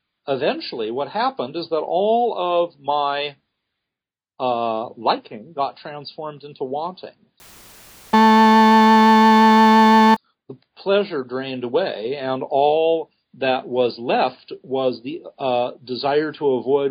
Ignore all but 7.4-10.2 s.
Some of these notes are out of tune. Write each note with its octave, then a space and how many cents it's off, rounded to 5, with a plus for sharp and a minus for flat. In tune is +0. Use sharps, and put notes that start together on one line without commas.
A3 +0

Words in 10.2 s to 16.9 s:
The pleasure drained away, and all that was left was the uh, desire to avoid